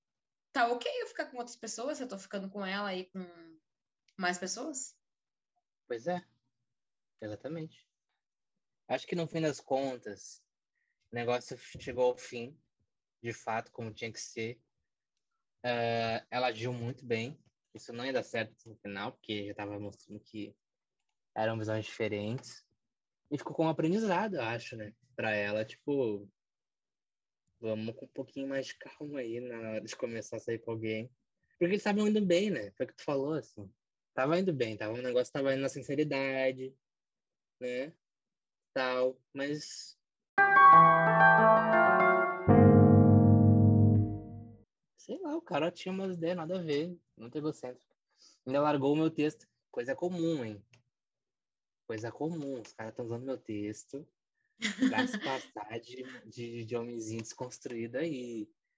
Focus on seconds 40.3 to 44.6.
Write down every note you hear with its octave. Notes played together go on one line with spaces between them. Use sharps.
G4
C#6
E3
A4
G5
A3
A#5
F4
F#3
F5
G1 G#2 A#3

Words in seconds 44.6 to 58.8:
Sei lá, o cara tinha umas ideias nada a ver, muito egocêntrico. Ainda largou o meu texto. Coisa comum, hein? Coisa comum. Os caras estão usando meu texto pra se passar de, de, de homenzinho desconstruído aí.